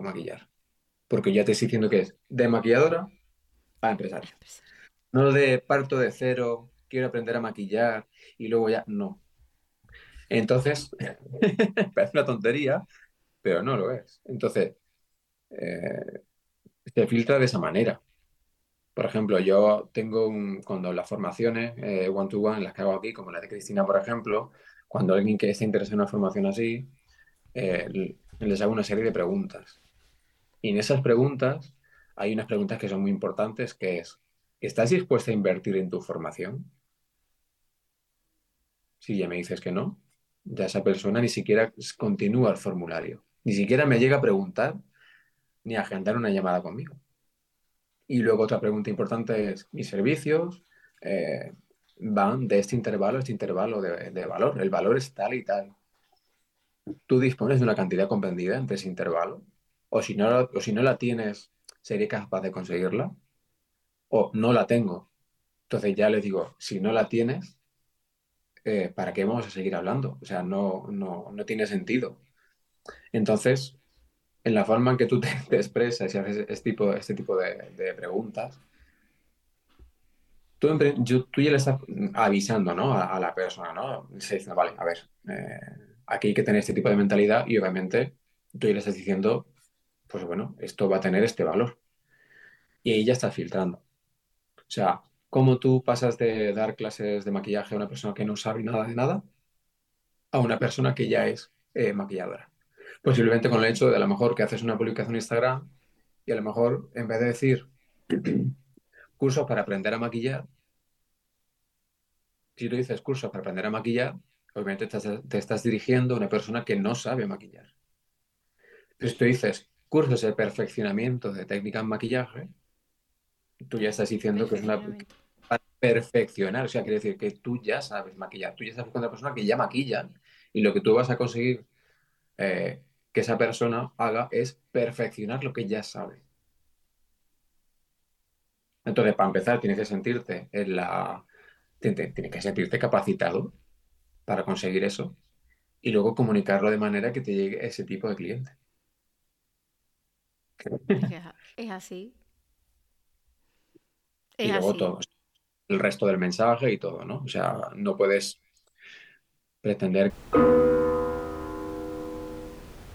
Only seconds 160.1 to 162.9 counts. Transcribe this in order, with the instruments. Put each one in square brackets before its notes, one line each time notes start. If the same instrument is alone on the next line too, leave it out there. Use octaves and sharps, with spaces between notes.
[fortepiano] D#2 B3 D#6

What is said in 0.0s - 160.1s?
maquillar. Porque ya te estoy diciendo que es de maquilladora a empresaria. No de parto de cero, quiero aprender a maquillar y luego ya no. Entonces, parece una tontería, pero no lo es. Entonces, eh, se filtra de esa manera. Por ejemplo, yo tengo un, cuando las formaciones eh, one-to-one, las que hago aquí, como la de Cristina, por ejemplo, cuando alguien que está interesado en una formación así, eh, les hago una serie de preguntas. Y en esas preguntas hay unas preguntas que son muy importantes, que es, ¿estás dispuesta a invertir en tu formación? Si ya me dices que no, ya esa persona ni siquiera continúa el formulario, ni siquiera me llega a preguntar ni agendar una llamada conmigo. Y luego otra pregunta importante es, ¿mis servicios eh, van de este intervalo a este intervalo de, valor? El valor es tal y tal. ¿Tú dispones de una cantidad comprendida entre ese intervalo? O si no, o si no la tienes, ¿seré capaz de conseguirla? O no la tengo. Entonces ya les digo, si no la tienes, eh, ¿para qué vamos a seguir hablando? O sea, no, no, no tiene sentido. Entonces, en la forma en que tú te, expresas y haces este tipo, este tipo de, preguntas, tú, tú, ya le estás avisando ¿no? a, la persona, ¿no? Se dice, vale, a ver, eh, aquí hay que tener este tipo de mentalidad y obviamente tú ya le estás diciendo, pues bueno, esto va a tener este valor. Y ahí ya estás filtrando. O sea, ¿cómo tú pasas de dar clases de maquillaje a una persona que no sabe nada de nada a una persona que ya es eh, maquilladora? Posiblemente con el hecho de a lo mejor que haces una publicación en Instagram y a lo mejor en vez de decir cursos para aprender a maquillar, si tú dices cursos para aprender a maquillar, obviamente te estás, dirigiendo a una persona que no sabe maquillar. Pero si tú dices cursos de perfeccionamiento de técnica en maquillaje, tú ya estás diciendo que es una para perfeccionar, o sea, quiere decir que tú ya sabes maquillar, tú ya estás buscando a una persona que ya maquilla y lo que tú vas a conseguir eh, que esa persona haga es perfeccionar lo que ya sabe. Entonces, para empezar, tienes que sentirte en la. Tienes que sentirte capacitado para conseguir eso y luego comunicarlo de manera que te llegue ese tipo de cliente. Es así. Y luego todo, el resto del mensaje y todo, ¿no? O sea, no puedes pretender